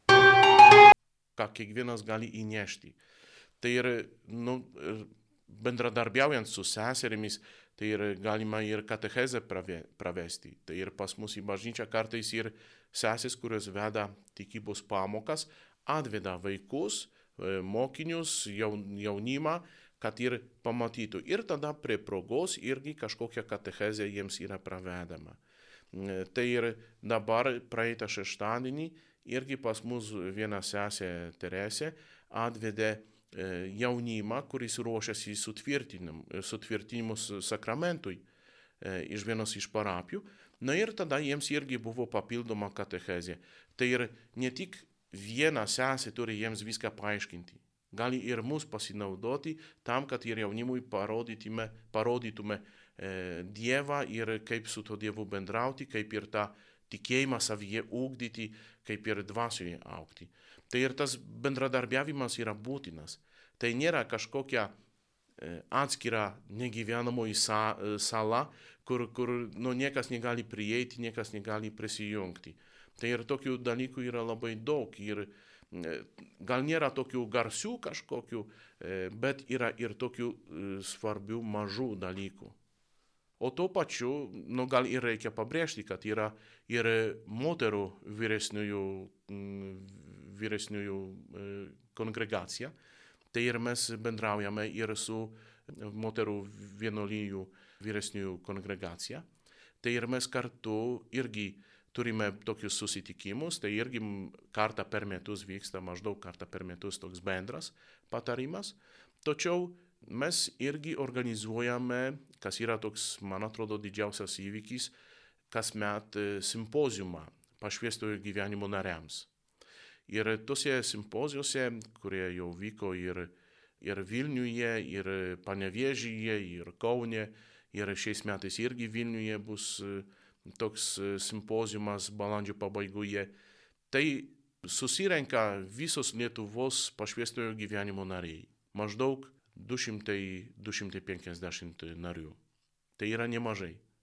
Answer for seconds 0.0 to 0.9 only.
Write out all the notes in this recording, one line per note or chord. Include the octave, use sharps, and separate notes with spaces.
G4
A#5
G#5
G#4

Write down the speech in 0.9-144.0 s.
ką kiekvienas gali įnešti. Tai ir nu, bendradarbiaujant su seserimis, tai ir galima ir katechezę pravesti. Tai ir pas mus į bažnyčią kartais ir sesis, kurios veda tikybos pamokas, atveda vaikus, e, mokinius, jaunimą, kad ir pamatytų. Ir tada prie progos irgi kažkokia katechezė jiems yra pravedama. E, tai ir dabar praeitą šeštadienį irgi pas mus viena sesė Teresė atvedė jaunimą, kuris ruošiasi sutvirtinimus sakramentui iš vienos iš parapijų. Na ir tada jiems irgi buvo papildoma katechezė. Tai ir ne tik viena sesė turi jiems viską paaiškinti. Gali ir mus pasinaudoti tam, kad ir jaunimui parodytume, parodytume e, Dievą ir kaip su to Dievu bendrauti, kaip ir tą tikėjimą savyje ūkdyti, kaip ir dvasioje aukti. Tai ir tas bendradarbiavimas yra būtinas. Tai nėra kažkokia e, atskira negyvenamoji e, sala, kur, kur nu, niekas negali prieiti, niekas negali prisijungti. Tai ir tokių dalykų yra labai daug. Ir, E, gal nėra tokių garsių kažkokių, bet yra ir tokių svarbių mažų dalykų. O tuo pačiu, nu, gal ir reikia pabrėžti, kad yra ir moterų vyresniųjų, vyresniųjų kongregacija. Tai ir mes bendraujame ir su moterų vienolyjų vyresniųjų kongregacija. Tai ir mes kartu irgi turime tokius susitikimus, tai irgi kartą per metus vyksta maždaug kartą per metus toks bendras patarimas. Tačiau mes irgi organizuojame, kas yra toks, man atrodo, didžiausias įvykis, kasmet e, simpoziumą pašviestojo gyvenimo nariams. Ir tose simpozijuose, kurie jau vyko ir, ir Vilniuje, ir Panevėžyje, ir Kaune, ir šiais metais irgi Vilniuje bus uh, toks e, simpozijumas balandžio pabaigoje. Tai susirenka visos Lietuvos pašviestojo gyvenimo nariai. Maždaug 200-250 narių. Tai yra nemažai.